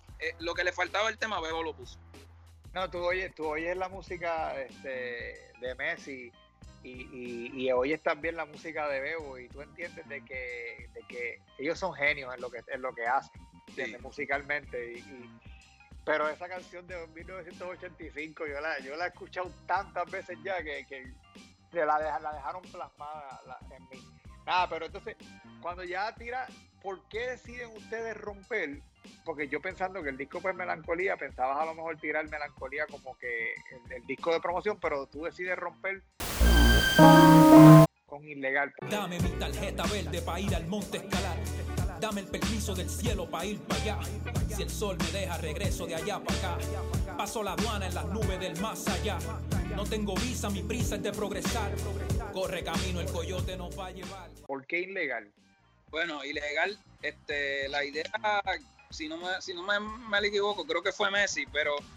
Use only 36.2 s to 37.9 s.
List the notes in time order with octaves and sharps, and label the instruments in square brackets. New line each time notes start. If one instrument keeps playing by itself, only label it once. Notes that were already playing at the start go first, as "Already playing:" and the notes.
[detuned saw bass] A#1 [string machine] G6
[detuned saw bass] E3 [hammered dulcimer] C#4 D#4
[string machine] D#3 [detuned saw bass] D#4 [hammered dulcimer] E5 C6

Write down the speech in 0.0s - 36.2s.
eh, lo que le faltaba el tema, Bebo lo puso. No, tú oyes, tú oyes la música este, de Messi y, y, y, oyes también la música de Bebo y tú entiendes de que, de que ellos son genios en lo que, en lo que hacen, Sí. musicalmente. Y, pero esa canción de 1985 yo la, yo la he escuchado tantas veces ya que, que la, la dejaron plasmada la- en mí. Nada, pero entonces, cuando ya tira, ¿por qué deciden ustedes romper? Porque yo pensando que el disco pues Melancolía, pensabas a lo mejor tirar Melancolía como que el, el disco de promoción, pero tú decides romper